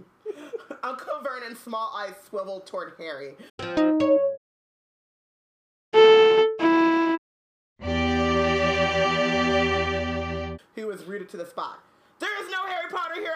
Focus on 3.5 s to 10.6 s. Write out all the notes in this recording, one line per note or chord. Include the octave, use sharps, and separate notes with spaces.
F3 C4
D#4
C#5
A4
E4
E2 G4 D5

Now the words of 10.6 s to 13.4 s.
who was rooted to the spot. There is no Harry Potter here.